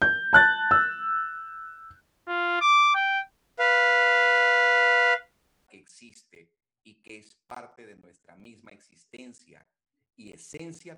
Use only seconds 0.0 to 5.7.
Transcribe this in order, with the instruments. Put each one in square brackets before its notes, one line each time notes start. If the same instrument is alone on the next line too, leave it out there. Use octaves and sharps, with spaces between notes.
[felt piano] G6
A5 F#6 A6
E6
[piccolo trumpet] F4
D6
G5
[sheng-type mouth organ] B4 F5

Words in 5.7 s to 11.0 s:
que existe y que es parte de nuestra misma existencia y esencia